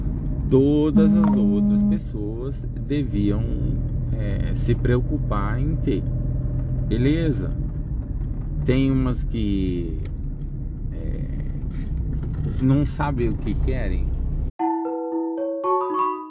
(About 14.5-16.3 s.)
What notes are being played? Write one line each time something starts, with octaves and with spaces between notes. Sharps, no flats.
E4 F#5 A5
B4
E4
C#5
F#4 A5 C#6
B5 D#6
D#4 C#6
B5 D#6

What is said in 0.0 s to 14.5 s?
todas as outras pessoas deviam é, se preocupar em ter. Beleza? Tem umas que é, não sabem o que querem.